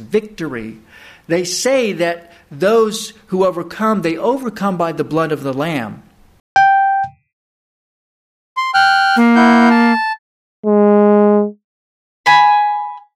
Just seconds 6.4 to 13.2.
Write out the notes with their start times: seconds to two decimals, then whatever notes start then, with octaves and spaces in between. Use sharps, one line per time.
6.56 G5
8.57 C6
8.74 G5 F6 F#6
9.16 A#3
9.35 E4 F#5 G6
9.70 A5
10.66 G#3
12.26 G#5 B5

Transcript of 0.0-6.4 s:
victory, they say that those who overcome, they overcome by the blood of the Lamb.